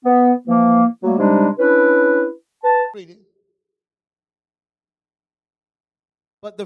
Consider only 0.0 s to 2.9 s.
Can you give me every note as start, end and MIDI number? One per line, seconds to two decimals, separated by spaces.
0.05 0.33 59
0.48 0.85 52
0.48 0.85 53
0.48 0.85 58
1.03 1.17 54
1.03 1.17 55
1.03 1.17 57
1.03 1.17 58
1.19 1.48 48
1.19 1.48 55
1.19 1.48 56
1.19 1.48 62
1.19 1.48 63
1.59 2.26 61
1.59 2.26 62
1.59 2.26 64
1.59 2.26 71
2.64 2.83 71
2.64 2.83 81